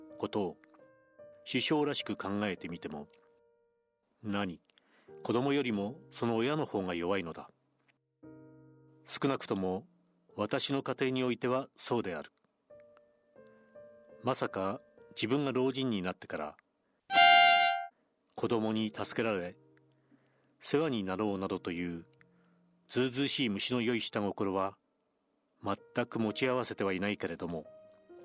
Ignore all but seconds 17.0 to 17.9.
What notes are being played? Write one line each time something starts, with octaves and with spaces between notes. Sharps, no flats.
F5 G5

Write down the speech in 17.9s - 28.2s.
子供に助けられ世話になろうなどというずうずうしい虫の良い下心は全く持ち合わせてはいないけれども